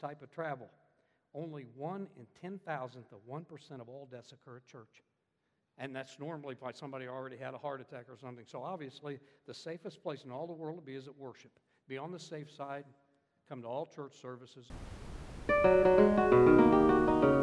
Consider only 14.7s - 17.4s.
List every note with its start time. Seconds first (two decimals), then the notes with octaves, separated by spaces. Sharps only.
15.49 D5
15.64 F#3
15.85 F#3
15.98 G#3
16.17 F#4
16.32 B2
16.46 D#3
16.58 A#3
16.72 G4
16.89 F#4
17.08 D#4
17.22 C#3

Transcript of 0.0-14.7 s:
type of travel. Only one in 10,000 to 1% of all deaths occur at church. And that's normally by somebody already had a heart attack or something. So obviously, the safest place in all the world to be is at worship. Be on the safe side. Come to all church services.